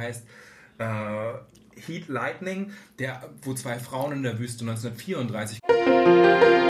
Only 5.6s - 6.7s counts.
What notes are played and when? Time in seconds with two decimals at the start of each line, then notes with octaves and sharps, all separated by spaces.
5.68 F4 A#4
5.86 C4
6.05 F3
6.24 G4
6.41 A#4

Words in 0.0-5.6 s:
heißt äh, Heat Lightning, der, wo zwei Frauen in der Wüste 1934,